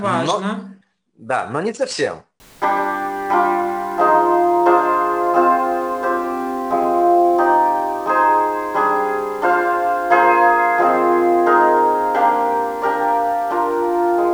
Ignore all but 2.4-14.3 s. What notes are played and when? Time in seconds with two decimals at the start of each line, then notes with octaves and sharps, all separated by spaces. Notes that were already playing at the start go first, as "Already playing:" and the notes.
2.62 G3 D4 G4 D5
3.30 G3 D4 F4
3.98 F3 G#3 D#4
4.66 G#3 D4 F4 C5
5.34 G#3 C4 F4 C5
6.03 C4 G4 C5
6.71 F3 G#3 C4
7.38 D#4 G4 D5
8.06 G#3 D#4 G#4 C5
8.74 G3 D4 G#4
9.42 D4 F4 C5 F5
10.10 A#3 F4 G#4 C5
10.78 F3 G#3 C4
11.46 G#3 D#4 A#4
12.14 A#3 D4 G4
12.82 D4 G4 A#4 D5
13.50 D4 F4 A#4
14.18 G#3